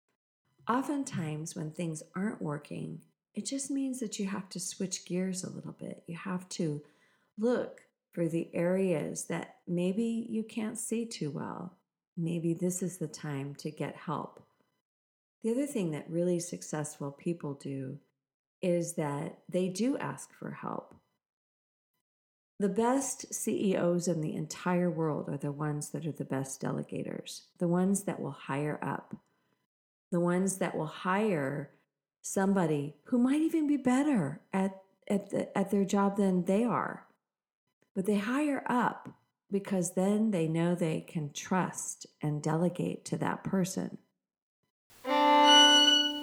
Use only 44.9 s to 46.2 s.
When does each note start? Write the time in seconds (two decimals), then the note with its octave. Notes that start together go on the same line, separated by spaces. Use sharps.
45.05 C4 D4
45.45 F#6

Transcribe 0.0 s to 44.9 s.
Oftentimes when things aren't working it just means that you have to switch gears a little bit you have to look for the areas that maybe you can't see too well. Maybe this is the time to get help. The other thing that really successful people do is that they do ask for help. The best CEOs in the entire world are the ones that are the best delegators, the ones that will hire up, the ones that will hire somebody who might even be better at, at, the, at their job than they are but they hire up because then they know they can trust and delegate to that person.